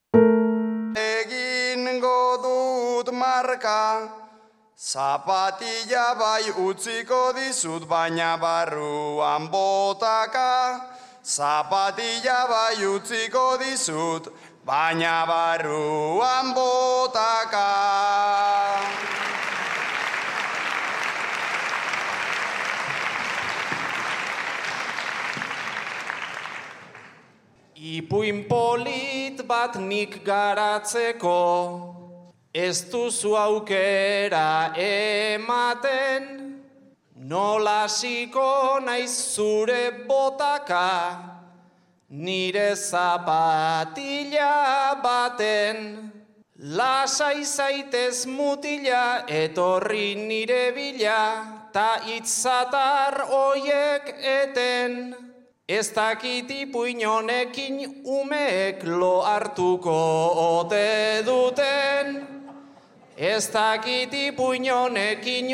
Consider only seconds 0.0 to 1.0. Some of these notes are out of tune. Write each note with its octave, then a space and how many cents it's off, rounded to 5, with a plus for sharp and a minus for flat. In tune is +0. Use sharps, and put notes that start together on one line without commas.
A3 +0 A#4 +0